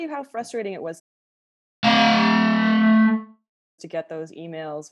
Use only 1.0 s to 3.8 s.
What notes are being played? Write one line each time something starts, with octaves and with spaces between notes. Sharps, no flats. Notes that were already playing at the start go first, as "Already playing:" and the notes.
A3 F5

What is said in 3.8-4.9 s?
to get those emails